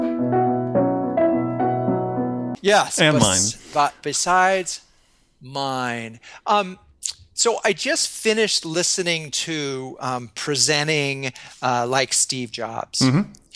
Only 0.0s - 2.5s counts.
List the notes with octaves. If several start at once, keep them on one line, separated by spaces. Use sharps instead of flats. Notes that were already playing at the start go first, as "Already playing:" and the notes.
Already playing: B3 E4 E5
B2
F#4 F#5
B2
F#3 C#4 C#5
B3
E4 E5
B2
B2 F#4 F#5
F#3
B3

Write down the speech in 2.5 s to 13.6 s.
Yes. And bes- But besides mine. Um, so I just finished listening to um, presenting uh, like Steve Jobs. Mm-hmm.